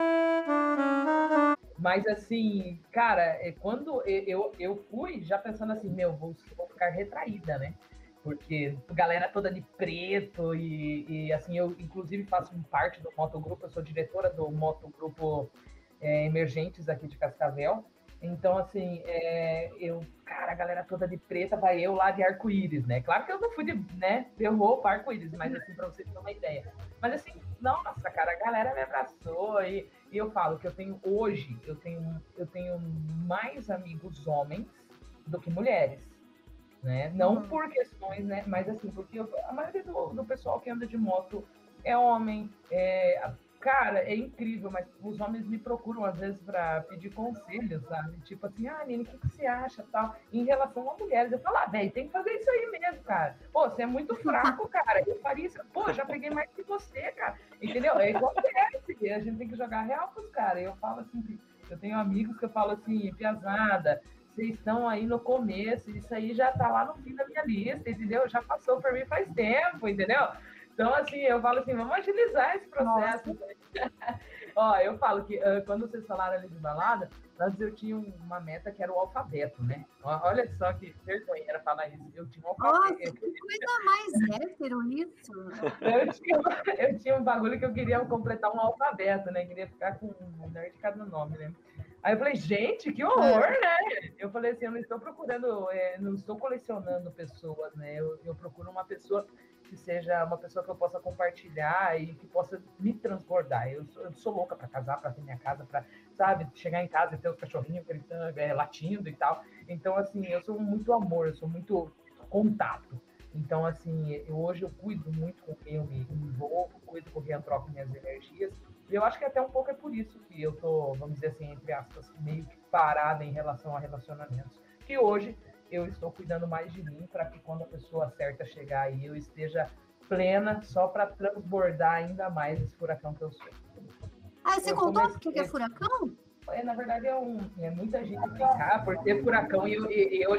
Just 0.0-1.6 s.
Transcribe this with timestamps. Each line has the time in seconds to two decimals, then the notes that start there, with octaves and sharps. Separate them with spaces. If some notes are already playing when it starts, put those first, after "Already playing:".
Already playing: E4
0.47 D4
0.77 C#4
1.06 D#4
1.29 D#4
1.35 D4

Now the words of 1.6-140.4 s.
Mas assim, cara, é, quando eu, eu fui já pensando assim, meu, vou, vou ficar retraída, né? Porque galera toda de preto e, e, assim, eu inclusive faço parte do motogrupo, eu sou diretora do motogrupo é, Emergentes aqui de Cascavel. Então, assim, é, eu, cara, a galera toda de preta, vai eu lá de arco-íris, né? Claro que eu não fui de, né, de roupa arco-íris, mas assim, pra vocês terem uma ideia. Mas assim, nossa, cara, a galera me abraçou e, e eu falo que eu tenho hoje, eu tenho, eu tenho mais amigos homens do que mulheres. Né? Não uhum. por questões, né? Mas assim, porque eu, a maioria do, do pessoal que anda de moto é homem, é, Cara, é incrível, mas os homens me procuram às vezes para pedir conselhos, sabe? Tipo assim, ah, Nini, o que, que você acha tal? Em relação a mulheres, eu falo, ah, velho, tem que fazer isso aí mesmo, cara. Pô, você é muito fraco, cara. Eu faria isso. Pô, já peguei mais que você, cara. Entendeu? É igual acontece. A gente tem que jogar real pros caras. Eu falo assim, eu tenho amigos que eu falo assim, piazada, vocês estão aí no começo, isso aí já tá lá no fim da minha lista, entendeu? Já passou por mim faz tempo, entendeu? Então, assim, eu falo assim, vamos agilizar esse processo. Ó, eu falo que uh, quando vocês falaram ali de balada, antes eu tinha uma meta que era o alfabeto, né? Olha só que vergonha era falar isso. Eu tinha um alfabeto. Nossa, que coisa mais hétero isso. Eu tinha, eu tinha um bagulho que eu queria completar um alfabeto, né? Queria ficar com um nerd de cada nome, né? Aí eu falei, gente, que horror, é. né? Eu falei assim, eu não estou procurando, é, não estou colecionando pessoas, né? Eu, eu procuro uma pessoa que seja uma pessoa que eu possa compartilhar e que possa me transbordar. Eu sou, eu sou louca para casar, para ter minha casa, para, sabe, chegar em casa e ter os cachorrinhos gritando, é, latindo e tal. Então, assim, eu sou muito amor, eu sou muito contato. Então, assim, eu, hoje eu cuido muito com quem eu me envolvo, cuido com quem eu troco minhas energias. E eu acho que até um pouco é por isso que eu tô, vamos dizer assim, entre aspas, meio que parada em relação a relacionamentos. Que hoje eu estou cuidando mais de mim para que quando a pessoa certa chegar aí eu esteja plena só para transbordar ainda mais esse furacão que eu sou. Ah, você eu contou o que é furacão? É, na verdade, é, um, é muita gente ficar por ter furacão e eu, eu